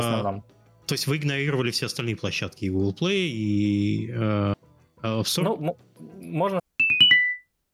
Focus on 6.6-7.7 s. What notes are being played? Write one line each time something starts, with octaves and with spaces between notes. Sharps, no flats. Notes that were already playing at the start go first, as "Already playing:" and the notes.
E7
D#7
F#7
B6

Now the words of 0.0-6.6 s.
основном. То есть вы игнорировали все остальные площадки, и Google Play, и э, App Store? Ну, можно